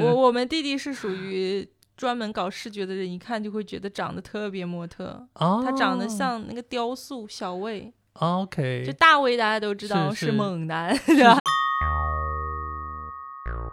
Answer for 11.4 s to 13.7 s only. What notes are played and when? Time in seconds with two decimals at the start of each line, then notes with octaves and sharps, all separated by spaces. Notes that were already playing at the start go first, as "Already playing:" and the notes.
11.46 C#6 D#6 A#6
11.81 D#2
13.46 A#1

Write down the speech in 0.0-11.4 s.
我我们弟弟是属于专门搞视觉的人，一看就会觉得长得特别模特。哦，他长得像那个雕塑小魏，OK，就大卫大家都知道是是猛男， 对吧？